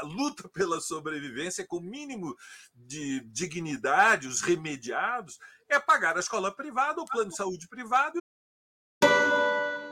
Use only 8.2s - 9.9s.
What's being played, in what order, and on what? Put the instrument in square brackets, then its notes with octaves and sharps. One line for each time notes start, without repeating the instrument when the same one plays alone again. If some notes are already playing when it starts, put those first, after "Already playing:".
[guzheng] D4 [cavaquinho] B4 B5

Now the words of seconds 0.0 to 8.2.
luta pela sobrevivência com o mínimo de dignidade, os remediados, é pagar a escola privada, o plano de saúde privado e